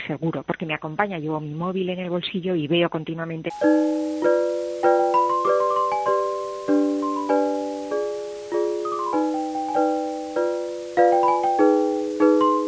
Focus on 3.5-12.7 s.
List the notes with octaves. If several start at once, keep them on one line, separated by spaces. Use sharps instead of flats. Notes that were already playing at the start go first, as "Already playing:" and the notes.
Already playing: G#5
D#4 B4 D5
F4 B4 D5
F4 B4 D5 G5
G5
B5
C6
G4 B4 D5 D6
C6
D6
C6
G#5
G4 B4 D5 C6
D4 G4 B4 D5
C6
B5
D4 G4 B4 D5 G#5
F4 G#4 D5
F4 G#4 D5
D#6
D6
C6
B5
D#4 B4 D5 G#5
G5
G5
G#5
D#4 B4 D5 G5
F4 B4 D5
F4 B4 D5 F5
G5
B5
G#5
G5
D#4 G#4 B4
D#4 G#4 B4
C6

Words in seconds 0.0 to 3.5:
seguro, porque me acompaña. Llevo mi móvil en el bolsillo y veo continuamente